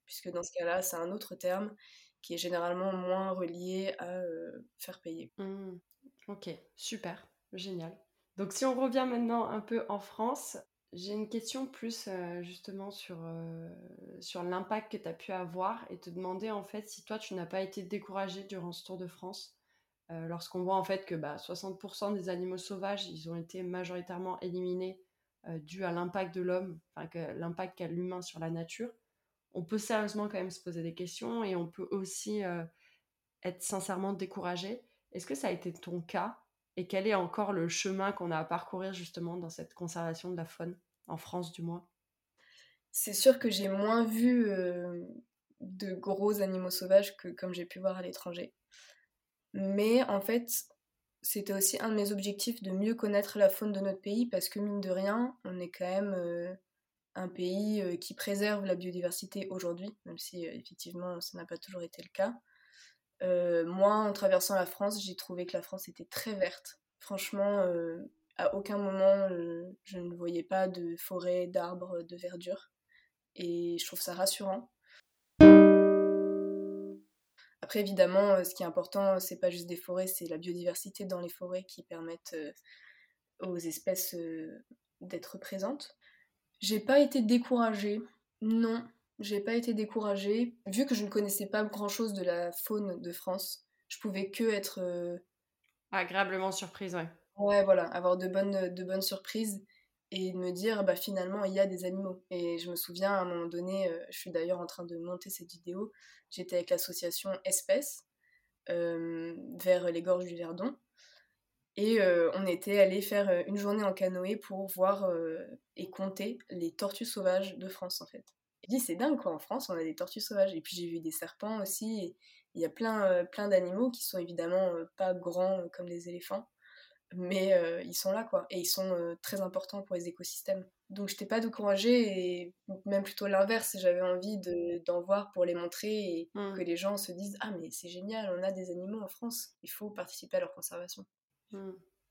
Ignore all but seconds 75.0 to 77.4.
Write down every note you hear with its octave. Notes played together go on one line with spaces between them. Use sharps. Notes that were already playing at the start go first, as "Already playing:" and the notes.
G3 D#4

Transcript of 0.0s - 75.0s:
Puisque dans ce cas-là, c'est un autre terme qui est généralement moins relié à euh, faire payer. Mmh. Ok, super, génial. Donc si on revient maintenant un peu en France, j'ai une question plus euh, justement sur, euh, sur l'impact que tu as pu avoir et te demander en fait si toi tu n'as pas été découragé durant ce Tour de France euh, lorsqu'on voit en fait que bah, 60% des animaux sauvages ils ont été majoritairement éliminés dû à l'impact de l'homme, enfin l'impact qu'a l'humain sur la nature. On peut sérieusement quand même se poser des questions et on peut aussi être sincèrement découragé. Est-ce que ça a été ton cas et quel est encore le chemin qu'on a à parcourir justement dans cette conservation de la faune, en France du moins? C'est sûr que j'ai moins vu euh, de gros animaux sauvages que comme j'ai pu voir à l'étranger. Mais en fait, c'était aussi un de mes objectifs de mieux connaître la faune de notre pays parce que mine de rien, on est quand même euh, un pays euh, qui préserve la biodiversité aujourd'hui, même si effectivement ça n'a pas toujours été le cas. Euh, moi, en traversant la France, j'ai trouvé que la France était très verte. Franchement, euh, à aucun moment, euh, je ne voyais pas de forêt, d'arbres, de verdure. Et je trouve ça rassurant.